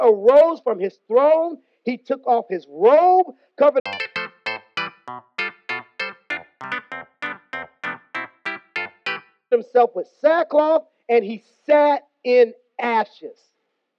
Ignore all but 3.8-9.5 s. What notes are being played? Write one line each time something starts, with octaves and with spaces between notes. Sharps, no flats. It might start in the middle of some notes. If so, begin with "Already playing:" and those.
G2 C5
D5
A4 C5
F3 A3 A4 C5
A2 A4 C5
E3 G3 B4 D5
B2
G3 F4 A4
B2 F4 A4
G3 A4 C5
E2 D4 F4
C3 G3
B3 D4
E2 C4
D3 G3 B3 D4
E2 C4
C3 F3 A3 B3 D4
B2 C4 E4
G3 E4 G4
G2 F4 A4
E3 A3 G4 B4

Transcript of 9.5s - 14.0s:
himself with sackcloth, and he sat in ashes.